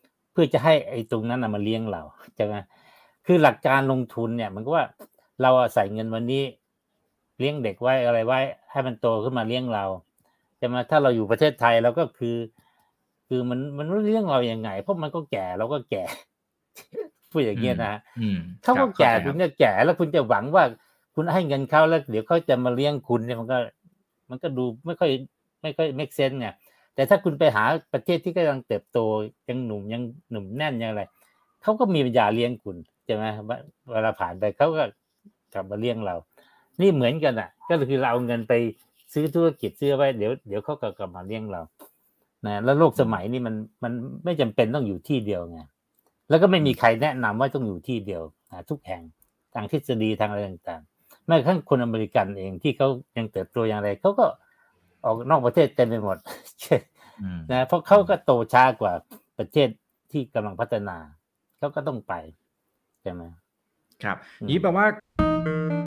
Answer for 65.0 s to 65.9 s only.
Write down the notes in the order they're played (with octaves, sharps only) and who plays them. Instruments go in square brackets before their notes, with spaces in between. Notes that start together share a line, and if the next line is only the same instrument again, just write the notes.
[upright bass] E3 [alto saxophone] D#4
[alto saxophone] D#3
D4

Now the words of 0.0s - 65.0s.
เพื่อจะให้ไอ้ตรงนั้นมาเลี้ยงเราใช่ไหมคือหลักการลงทุนเนี่ยมันก็ว่าเราใส่เงินวันนี้เลี้ยงเด็กไว้อะไรไว้ให้มันโตขึ้นมาเลี้ยงเราจะมาถ้าเราอยู่ประเทศไทยเราก็คือคือมันมันไม่เลี้ยงเราอย่างไง เพราะมันก็แก่เราก็แก่พูดอย่างเงี้ยนะอืมเขาครัก็บแก่เข้าใจคุคณรับจะแก่แล้วคุณจะหวังว่าคุณให้เงินเขาแล้ว เดี๋ยวเขาจะมาเลี้ยงคุณเนี่ยมันก็มันก็ดูไม่ค่อย ไม่ค่อย make sense เนี่ย แต่ถ้าคุณไปหาประเทศที่กำลังเติบโตยังหนุ่มยังหนุ่มแน่นยังอะไรเขาก็มีปัญญาเลี้ยงคุณใช่ไหมเวลาผ่านไปเขาก็กลับมาเลี้ยงเรานี่เหมือนกันอะ ก็คือเราเอาเงินไปซื้อธุรกิจซื้อไว้เดี๋ยวเดี๋ยวเขาก็กลับมาเลี้ยงเรานะแล้วโลกสมัยนี้มันมันไม่จำเป็นต้องอยู่ที่เดียวไงแล้วก็ไม่มีใครแนะนำว่าต้องอยู่ที่เดียวนะทุกแห่งทางทฤษฎีทางอะไรต่างๆแม้กระทั่งคนอเมริกันเองที่เขายังเติบโตอย่างไรเขาก็ออกนอกประเทศเต็มไปหมดอืมนะเพราะเขาก็โตช้ากว่าประเทศที่กำลังพัฒนาเขาก็ต้องไปใช่ไหมครับอืมนี้แปลว่า